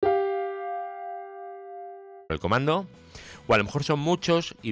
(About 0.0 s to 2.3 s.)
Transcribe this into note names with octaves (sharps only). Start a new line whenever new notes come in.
G4 F5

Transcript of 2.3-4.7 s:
en el comando. O a lo mejor son muchos y